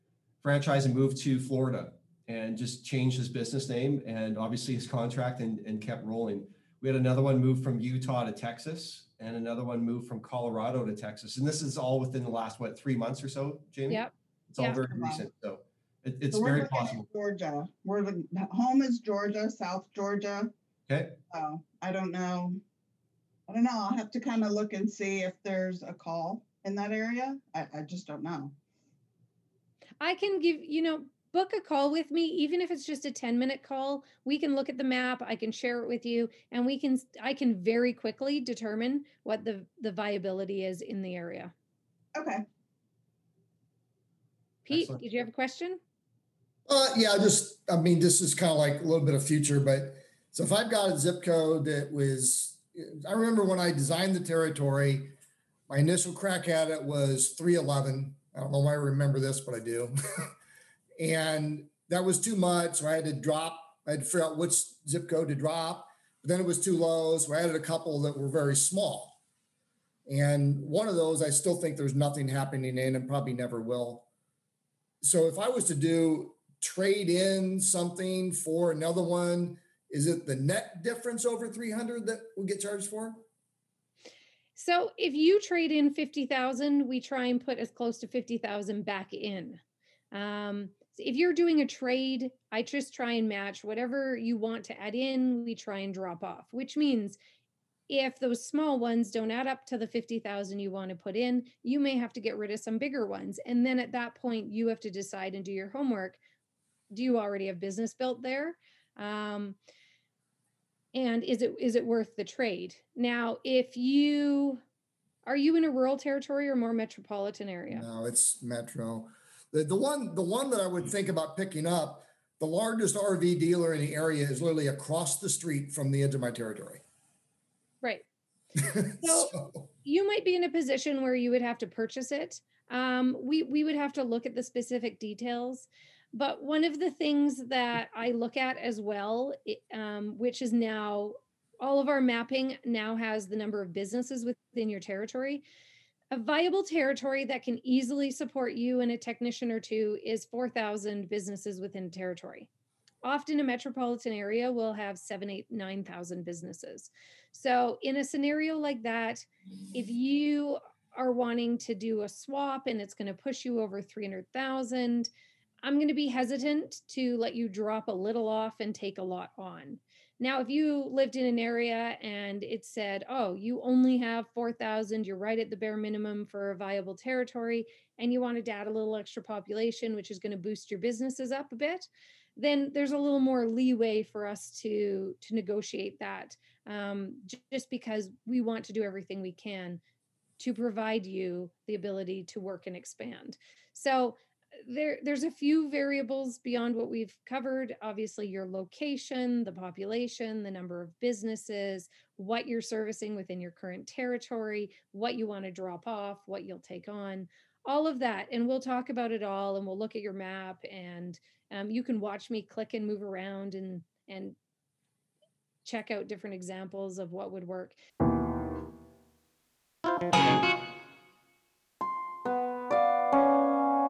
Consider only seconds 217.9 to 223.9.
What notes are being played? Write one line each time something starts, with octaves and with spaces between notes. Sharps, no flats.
D#2 B2 E3
E4 F4 C5
F3
C#3 F#3 G#4 A#4 B4
B2 D#4 F#4
F4 F#4
C6
B3
D5 F5
C#4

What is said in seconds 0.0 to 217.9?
franchise and move to Florida and just change his business name and obviously his contract and, and kept rolling. We had another one move from Utah to Texas and another one move from Colorado to Texas. And this is all within the last, what, three months or so, Jamie? Yep. It's all Yep. very recent. So it, it's So we're very possible. Georgia. We're the home is Georgia, South Georgia. Okay. So I don't know. I don't know. I'll have to kind of look and see if there's a call in that area. I, I just don't know. I can give, you know, book a call with me, even if it's just a 10 minute call. We can look at the map, I can share it with you, and we can, I can very quickly determine what the, the viability is in the area. Okay. Pete, Excellent. did you have a question? Uh, yeah, just, I mean, this is kind of like a little bit of future, but so if I've got a zip code that was, I remember when I designed the territory, my initial crack at it was 311. I don't know why I remember this, but I do. and that was too much. So I had to drop, I had to figure out which zip code to drop. But then it was too low. So I added a couple that were very small. And one of those, I still think there's nothing happening in and probably never will. So if I was to do trade in something for another one, is it the net difference over 300 that we get charged for? So if you trade in 50,000, we try and put as close to 50,000 back in. Um, if you're doing a trade, I just try and match whatever you want to add in, we try and drop off, which means if those small ones don't add up to the 50,000 you want to put in, you may have to get rid of some bigger ones. And then at that point, you have to decide and do your homework. Do you already have business built there? Um, and is it is it worth the trade? Now if you are you in a rural territory or more metropolitan area? No, it's Metro. The, the one the one that I would think about picking up, the largest RV dealer in the area is literally across the street from the edge of my territory. right. So, So- you might be in a position where you would have to purchase it. Um, we we would have to look at the specific details but one of the things that i look at as well um, which is now all of our mapping now has the number of businesses within your territory. A viable territory that can easily support you and a technician or two is 4000 businesses within territory. Often a metropolitan area will have seven eight nine thousand businesses. So in a scenario like that if you are wanting to do a swap and it's going to push you over 300,000, I'm going to be hesitant to let you drop a little off and take a lot on. Now, if you lived in an area and it said, oh, you only have 4,000, you're right at the bare minimum for a viable territory, and you wanted to add a little extra population, which is going to boost your businesses up a bit, then there's a little more leeway for us to to negotiate that um, just because we want to do everything we can to provide you the ability to work and expand. So there there's a few variables beyond what we've covered. Obviously your location the population the number of businesses what you're servicing within your current territory what you want to drop off what you'll take on all of that. And we'll talk about it all and we'll look at your map and um, you can watch me click and move around and and check out different examples of what would work.